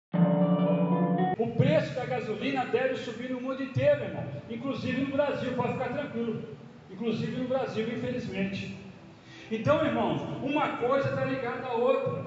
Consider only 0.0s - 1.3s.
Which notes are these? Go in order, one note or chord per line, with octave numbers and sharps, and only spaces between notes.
F#2 D3 F3 D5
D5
D5
B4
F4
F#4